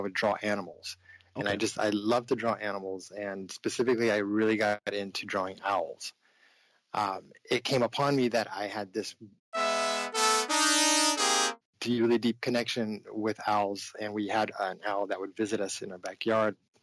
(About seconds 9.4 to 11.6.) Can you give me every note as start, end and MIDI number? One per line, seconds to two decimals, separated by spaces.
9.55 10.06 56
9.55 10.06 59
9.55 10.06 76
10.14 10.43 57
10.14 10.43 59
10.14 10.43 69
10.50 11.12 62
10.50 11.12 63
11.18 11.48 58
11.18 11.48 60
11.18 11.48 63
11.18 11.48 67
11.18 11.48 68